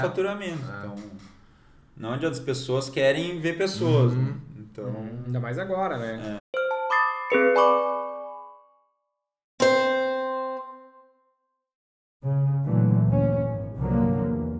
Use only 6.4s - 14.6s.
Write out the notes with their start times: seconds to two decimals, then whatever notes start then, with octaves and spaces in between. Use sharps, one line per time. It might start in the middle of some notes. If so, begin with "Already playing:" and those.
6.54 C5 F6
6.71 A5
6.90 B5 D6 D#6 A6 C7
7.30 C4 G#4 B4 C#7
7.55 D5 G#5 B5 C#6 D6
9.60 C4 C5
12.24 C#3
12.65 A#2 D3 E3 F#3 A3
13.08 G1 D2 A#2 C#4
13.44 G#1 A2
13.76 C2 G2 D3 F3 F#3 A#3
14.17 E2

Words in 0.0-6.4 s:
faturamento. É. Então, não adianta as pessoas querem ver pessoas. Uhum. né? Então, Ainda mais agora, né?